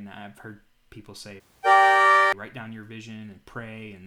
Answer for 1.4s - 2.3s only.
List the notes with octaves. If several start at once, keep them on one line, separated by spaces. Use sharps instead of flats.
G4 A#4 D5 G5